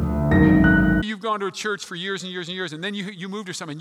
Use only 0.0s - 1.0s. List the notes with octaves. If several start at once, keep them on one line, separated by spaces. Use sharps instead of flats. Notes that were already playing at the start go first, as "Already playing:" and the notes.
Already playing: D2 D3 F3
G#1 F#2 D#3 A#6
F#6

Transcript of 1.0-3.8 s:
you've gone to a church for years and years and years and then you, you moved to something and